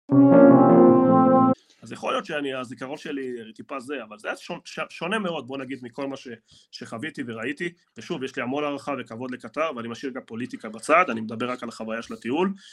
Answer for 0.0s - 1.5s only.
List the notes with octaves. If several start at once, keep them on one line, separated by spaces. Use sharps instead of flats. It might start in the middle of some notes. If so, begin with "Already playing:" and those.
C3 C#4
F3 A#3 D4 F4
C3 C4
F3 A#3 D4 F4
A#2
F3 A3
A#2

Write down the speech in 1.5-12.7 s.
אז יכול להיות שהזיכרון שלי טיפה זה, אבל זה היה שונה מאוד, בוא נגיד, מכל מה ש, שחוויתי וראיתי, ושוב, יש לי המון הערכה וכבוד לקטר, ואני משאיר גם פוליטיקה בצד, אני מדבר רק על החוויה של הטיול,